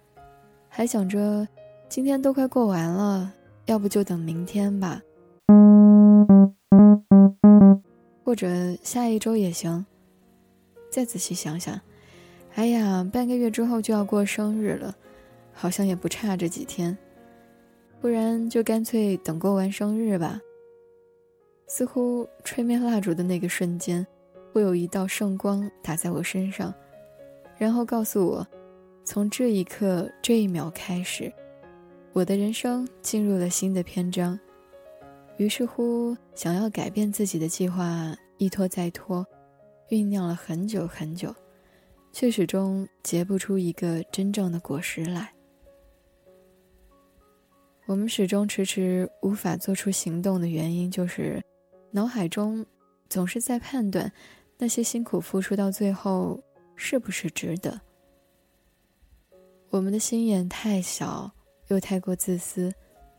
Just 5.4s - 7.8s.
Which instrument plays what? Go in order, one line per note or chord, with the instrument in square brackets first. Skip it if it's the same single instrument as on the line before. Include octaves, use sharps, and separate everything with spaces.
[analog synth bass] G#3
G3
G3
G#3
G3
G#3
G3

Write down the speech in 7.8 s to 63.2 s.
或者下一周也行。再仔细想想，哎呀，半个月之后就要过生日了，好像也不差这几天，不然就干脆等过完生日吧。似乎吹灭蜡烛的那个瞬间。会有一道圣光打在我身上，然后告诉我，从这一刻这一秒开始，我的人生进入了新的篇章。于是乎，想要改变自己的计划一拖再拖，酝酿了很久很久，却始终结不出一个真正的果实来。我们始终迟迟无法做出行动的原因，就是脑海中总是在判断那些辛苦付出到最后是不是值得。我们的心眼太小，又太过自私，